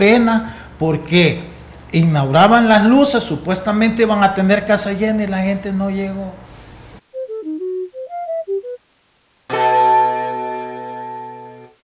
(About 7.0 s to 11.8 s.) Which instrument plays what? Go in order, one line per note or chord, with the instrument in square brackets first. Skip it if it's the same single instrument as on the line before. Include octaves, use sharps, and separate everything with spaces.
[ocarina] C5
A4
D#4
F#4
C5
F5
E5
G4
B4
[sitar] B2 A4